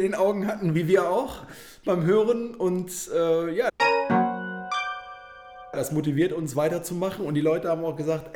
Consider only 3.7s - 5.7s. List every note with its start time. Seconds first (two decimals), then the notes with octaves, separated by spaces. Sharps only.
3.80 C#4 A#4 B4 A#5 D#7
4.10 F#3 A#3 C5 F#5
4.72 D6 G6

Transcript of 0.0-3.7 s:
den Augen hatten, wie wir auch beim Hören. Und äh, ja,